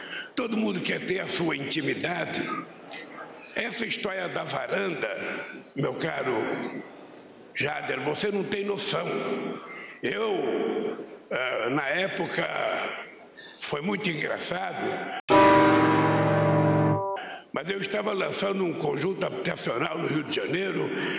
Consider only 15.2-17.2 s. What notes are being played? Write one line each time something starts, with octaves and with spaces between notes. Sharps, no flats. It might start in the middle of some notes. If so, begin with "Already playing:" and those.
A2 D#3 G3 E6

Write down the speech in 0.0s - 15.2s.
todo mundo quer ter a sua intimidade. Essa história da varanda, meu caro Jader, você não tem noção. Eu, ah, na época, foi muito engraçado,